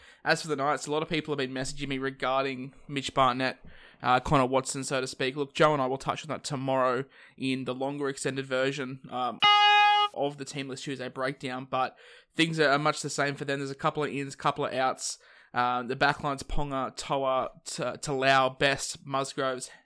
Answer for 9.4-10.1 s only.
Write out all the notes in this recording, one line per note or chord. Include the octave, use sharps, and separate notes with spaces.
G#4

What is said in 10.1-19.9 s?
of the Teamless Tuesday breakdown, but things are much the same for them. There's a couple of ins, couple of outs. Um, the backline's Ponga, Toa, Talau, Best, Musgroves,